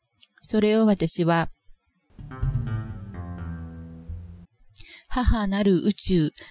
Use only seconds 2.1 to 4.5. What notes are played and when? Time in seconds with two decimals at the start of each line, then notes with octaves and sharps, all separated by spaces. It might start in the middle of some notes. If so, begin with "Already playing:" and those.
2.19 D3
2.31 C3
2.42 C3
2.54 A#2
2.66 A2
2.90 G2
3.14 F2
3.38 E2
4.09 F2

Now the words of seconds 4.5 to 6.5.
母なる宇宙